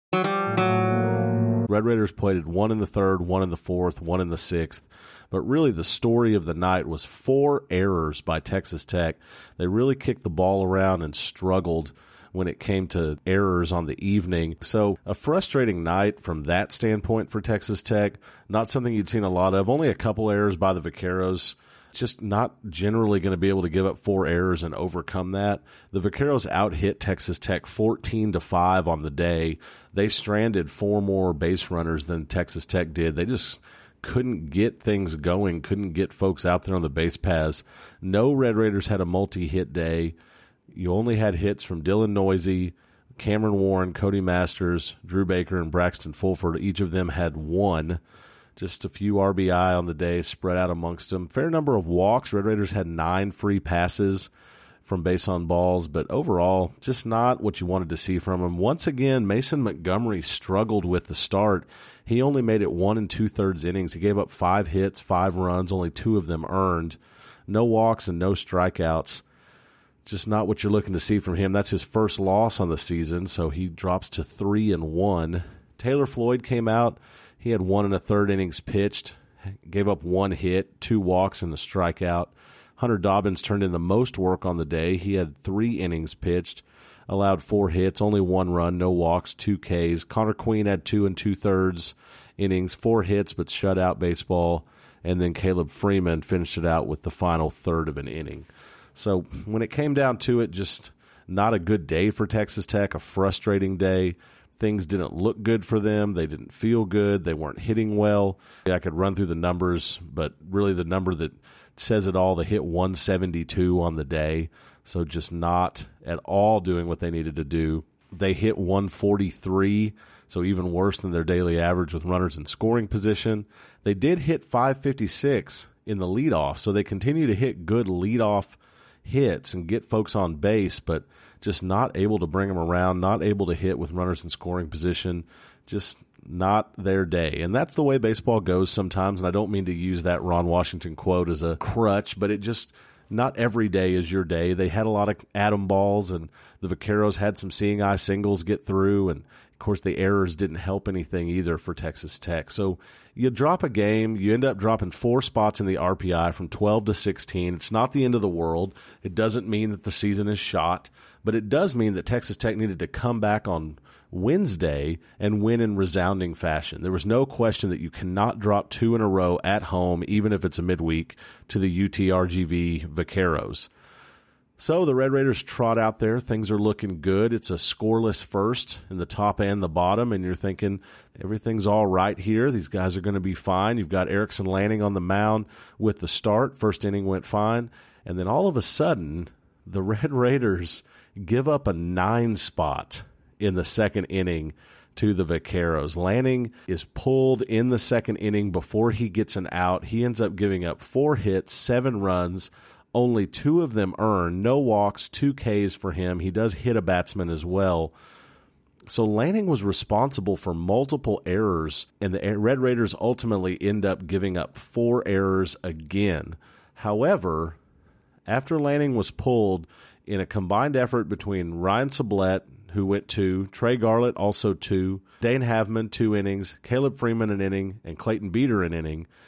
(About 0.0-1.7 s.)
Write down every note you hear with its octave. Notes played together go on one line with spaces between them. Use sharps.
F#3
F3 G3
A2
F#3
A2
A#3
F3
A2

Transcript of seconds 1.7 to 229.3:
Red Raiders played one in the third, one in the fourth, one in the sixth. But really, the story of the night was four errors by Texas Tech. They really kicked the ball around and struggled when it came to errors on the evening. So, a frustrating night from that standpoint for Texas Tech. Not something you'd seen a lot of. Only a couple errors by the Vaqueros just not generally going to be able to give up four errors and overcome that. The Vaqueros out hit Texas Tech 14 to 5 on the day. They stranded four more base runners than Texas Tech did. They just couldn't get things going, couldn't get folks out there on the base paths. No Red Raiders had a multi hit day. You only had hits from Dylan Neuse, Cameron Warren, Cody Masters, Drew Baker, and Braxton Fulford. Each of them had one just a few RBI on the day spread out amongst them. Fair number of walks. Red Raiders had nine free passes from base on balls, but overall, just not what you wanted to see from him. Once again, Mason Montgomery struggled with the start. He only made it one and two thirds innings. He gave up five hits, five runs, only two of them earned. No walks and no strikeouts. Just not what you're looking to see from him. That's his first loss on the season, so he drops to three and one. Taylor Floyd came out he had one and a third innings pitched, gave up one hit, two walks, and a strikeout. Hunter Dobbins turned in the most work on the day. He had three innings pitched, allowed four hits, only one run, no walks, two Ks. Connor Queen had two and two thirds innings, four hits, but shutout baseball. And then Caleb Freeman finished it out with the final third of an inning. So when it came down to it, just not a good day for Texas Tech, a frustrating day things didn't look good for them. They didn't feel good. They weren't hitting well. I could run through the numbers, but really the number that says it all, they hit 172 on the day. So just not at all doing what they needed to do. They hit 143, so even worse than their daily average with runners in scoring position. They did hit 556 in the leadoff, so they continue to hit good leadoff hits and get folks on base, but just not able to bring them around, not able to hit with runners in scoring position, just not their day. And that's the way baseball goes sometimes. And I don't mean to use that Ron Washington quote as a crutch, but it just not every day is your day. They had a lot of atom balls, and the Vaqueros had some seeing eye singles get through, and Of course, the errors didn't help anything either for Texas Tech. So you drop a game, you end up dropping four spots in the RPI from 12 to 16. It's not the end of the world. It doesn't mean that the season is shot, but it does mean that Texas Tech needed to come back on Wednesday and win in resounding fashion. There was no question that you cannot drop two in a row at home, even if it's a midweek, to the UTRGV Vaqueros. So the Red Raiders trot out there. Things are looking good. It's a scoreless first in the top and the bottom, and you're thinking everything's all right here. These guys are going to be fine. You've got Erickson Lanning on the mound with the start. First inning went fine. And then all of a sudden, the Red Raiders give up a nine spot in the second inning to the Vaqueros. Lanning is pulled in the second inning before he gets an out. He ends up giving up four hits, seven runs only two of them earned. No walks, two Ks for him. He does hit a batsman as well. So Lanning was responsible for multiple errors, and the Red Raiders ultimately end up giving up four errors again. However, after Lanning was pulled in a combined effort between Ryan Sublette, who went two, Trey Garlett also two, Dane Haveman two innings, Caleb Freeman an inning, and Clayton Beeter an inning,